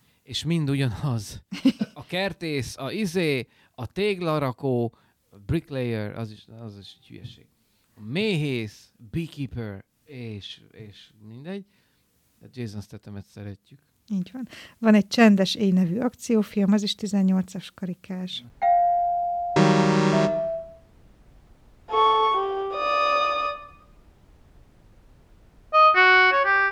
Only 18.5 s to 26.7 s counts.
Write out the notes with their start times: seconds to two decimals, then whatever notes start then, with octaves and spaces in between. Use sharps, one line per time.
18.62 F5 G5
19.56 D#3 F#3 G3
20.13 E5
21.90 A4 C#6
22.34 G4
22.75 D5 D#6
25.73 D#5
25.95 F#4
26.32 C#5
26.45 G4